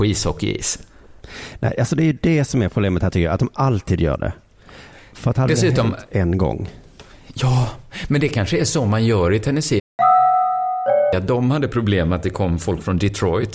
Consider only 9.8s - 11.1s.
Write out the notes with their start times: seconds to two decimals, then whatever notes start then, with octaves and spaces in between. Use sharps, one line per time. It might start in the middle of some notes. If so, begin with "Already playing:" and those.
9.99 F5 F#5 D#6 E6
10.86 C#5 D5 G5